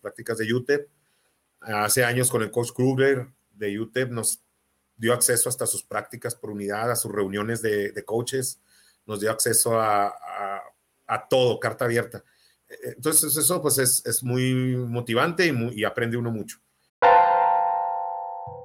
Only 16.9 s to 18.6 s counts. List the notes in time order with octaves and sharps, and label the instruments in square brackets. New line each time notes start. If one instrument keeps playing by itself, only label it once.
[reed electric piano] B4 C5 F5 G5 A5 A#5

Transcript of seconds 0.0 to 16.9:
prácticas de UTEP hace años con el coach Kruger de UTEP nos dio acceso hasta sus prácticas por unidad, a sus reuniones de, de coaches, nos dio acceso a, a, todo, carta abierta. Entonces eso pues es, es muy motivante y, y, aprende uno mucho.